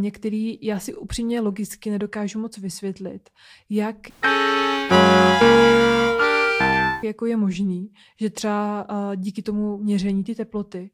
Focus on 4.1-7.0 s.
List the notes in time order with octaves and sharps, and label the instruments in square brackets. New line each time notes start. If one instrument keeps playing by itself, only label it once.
[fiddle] C#4 G#4 [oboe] A4 [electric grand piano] G6 A#6
[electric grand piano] F#2 G#3 [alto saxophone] F#3 [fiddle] F5 B5 [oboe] G#5
[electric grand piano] C#2 A#3 [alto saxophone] A#4
[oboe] D4 [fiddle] G4 [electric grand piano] F6
[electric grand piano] C2 [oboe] A5